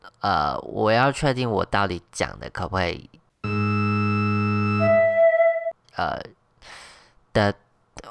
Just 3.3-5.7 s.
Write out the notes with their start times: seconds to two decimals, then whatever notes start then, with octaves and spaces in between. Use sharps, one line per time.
3.44 G#2 E6
4.80 E5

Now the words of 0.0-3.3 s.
呃，我要确定我到底讲的可不可以